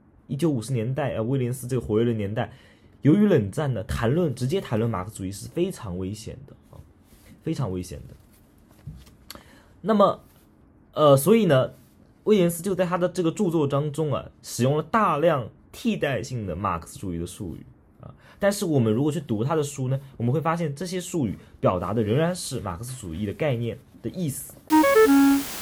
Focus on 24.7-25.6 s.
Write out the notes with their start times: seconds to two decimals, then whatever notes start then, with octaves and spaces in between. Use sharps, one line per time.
24.72 D#4
24.83 C#5
24.95 A4
25.07 C#4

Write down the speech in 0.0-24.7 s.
一九五十年代，呃，威廉斯这个活跃的年代，由于冷战的谈论，直接谈论马克思主义是非常危险的啊，非常危险的。那么，呃，所以呢，威廉斯就在他的这个著作当中啊，使用了大量替代性的马克思主义的术语啊。但是我们如果去读他的书呢，我们会发现这些术语表达的仍然是马克思主义的概念的意思